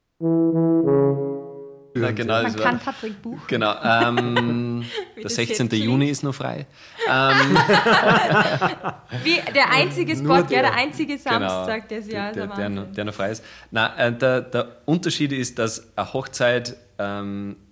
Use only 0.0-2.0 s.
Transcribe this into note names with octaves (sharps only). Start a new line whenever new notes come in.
E3
E3
C#3